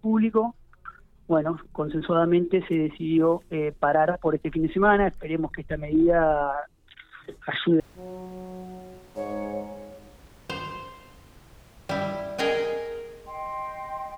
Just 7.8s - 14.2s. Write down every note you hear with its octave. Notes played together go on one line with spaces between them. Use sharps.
F#3
G#2 C#5
C5
G3 E4
G#4 A#4 D#5 G5 G#5
D#5 G5 C6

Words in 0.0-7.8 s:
público, bueno, consensuadamente se decidió eh, parar por este fin de semana. Esperemos que esta medida ayude